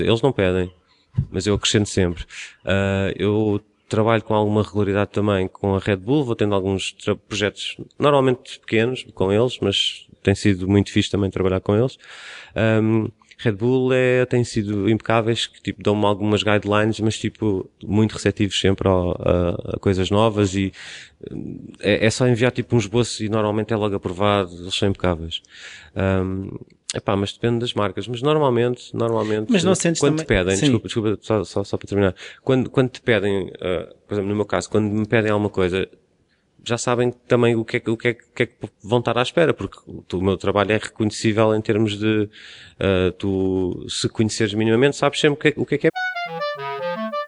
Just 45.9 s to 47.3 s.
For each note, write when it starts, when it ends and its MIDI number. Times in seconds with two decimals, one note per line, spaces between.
45.96 46.09 78
46.15 46.27 77
46.28 46.37 52
46.40 46.52 74
46.58 46.75 49
46.80 46.95 53
46.97 47.06 57
47.13 47.21 74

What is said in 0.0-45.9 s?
Eles não pedem, mas eu acrescento sempre. Uh, eu trabalho com alguma regularidade também com a Red Bull, vou tendo alguns projetos normalmente pequenos com eles, mas tem sido muito fixe também trabalhar com eles. Um, Red Bull é, tem sido impecáveis, que tipo, dão-me algumas guidelines, mas tipo, muito receptivos sempre ao, a, a, coisas novas e é, é, só enviar tipo um esboço e normalmente é logo aprovado, eles são impecáveis. Um, Epá, mas depende das marcas. Mas normalmente, normalmente, mas não sentes quando também... te pedem, Sim. desculpa, desculpa, só, só, só para terminar. Quando, quando te pedem, uh, por exemplo, no meu caso, quando me pedem alguma coisa, já sabem também o que é, que- o que, é, o que, é que vão estar à espera, porque o, meu trabalho é reconhecível em termos de, uh, tu, se conheceres minimamente, sabes sempre o que, é, o que é que é